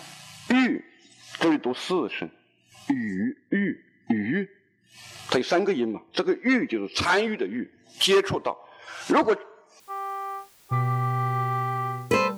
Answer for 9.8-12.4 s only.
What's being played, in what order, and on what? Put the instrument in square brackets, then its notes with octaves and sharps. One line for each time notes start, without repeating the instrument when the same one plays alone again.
[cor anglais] G4
[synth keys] B2 D6 B6 [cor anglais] G4
[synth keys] G3 [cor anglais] A4 [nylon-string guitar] B4 C5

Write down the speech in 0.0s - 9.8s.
遇这里读四声，与遇与，它有三个音嘛。这个遇就是参与的遇，接触到。如果